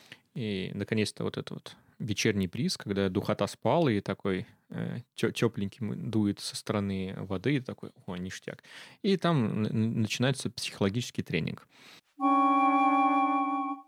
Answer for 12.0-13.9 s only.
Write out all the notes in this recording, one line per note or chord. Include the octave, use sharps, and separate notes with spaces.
C#4 D4 G5 C#6